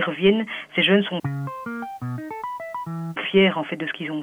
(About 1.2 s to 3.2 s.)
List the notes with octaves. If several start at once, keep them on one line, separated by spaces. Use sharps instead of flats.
C#3
C5
A#3
G5
B2
D#4
A4
B5
E5
B5
E3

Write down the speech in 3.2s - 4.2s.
fiers en fait de ce qu'ils ont